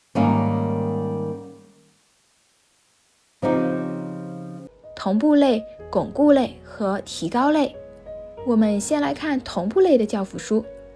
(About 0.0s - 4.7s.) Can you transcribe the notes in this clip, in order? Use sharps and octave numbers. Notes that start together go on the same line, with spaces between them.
G#2 D#3 G3 A#3 C#4
C#3 F3 C4 D#4 G4